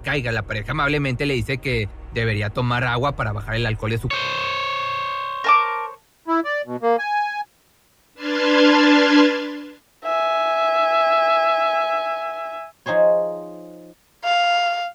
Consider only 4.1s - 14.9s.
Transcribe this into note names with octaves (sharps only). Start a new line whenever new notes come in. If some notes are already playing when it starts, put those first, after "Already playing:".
C5 C#5
A#4 A5 D6
E4
D5
B2
A#3
G#5
D4 B4 A5 C6 F6 G#6
E5 G#5
F3 D#4 G#4 C5 C#5
F5